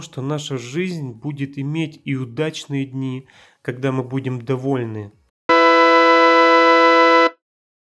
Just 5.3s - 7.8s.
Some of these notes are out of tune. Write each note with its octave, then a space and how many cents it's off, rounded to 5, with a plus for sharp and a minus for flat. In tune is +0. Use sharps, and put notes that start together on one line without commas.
E4 +10 B4 +25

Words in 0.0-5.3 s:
что наша жизнь будет иметь и удачные дни, когда мы будем довольны,